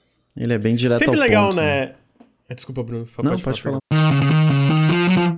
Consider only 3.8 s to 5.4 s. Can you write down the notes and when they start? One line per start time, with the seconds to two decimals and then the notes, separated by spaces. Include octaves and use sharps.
3.92 D#3
4.11 C#3
4.21 C#3
4.31 D#3
4.50 C#3
4.70 D#3
4.89 F3
5.08 F#3
5.17 F3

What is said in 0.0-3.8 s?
Ele é bem direto Sempre ao legal, ponto, né? né? É, desculpa, Bruno. Não, pode, pode falar.